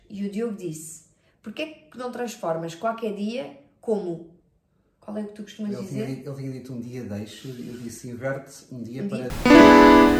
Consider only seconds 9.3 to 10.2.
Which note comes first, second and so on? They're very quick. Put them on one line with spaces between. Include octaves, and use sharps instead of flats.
B3 D4 E4 G#3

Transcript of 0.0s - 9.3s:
E o Diogo disse, porquê que não transformas qualquer dia como qual é o que tu costumas ele dizer? Tinha, ele tinha dito um dia deixo, eu disse inverte um dia um para dia,